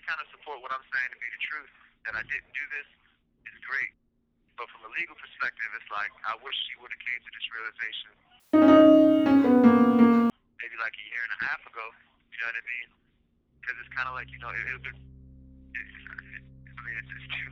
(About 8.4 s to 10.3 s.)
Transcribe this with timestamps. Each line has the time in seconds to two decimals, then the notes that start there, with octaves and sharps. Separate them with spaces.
8.53 D#4
8.62 C#4
8.68 D#4
9.26 C#4
9.44 B3
9.64 A#3
9.99 A#3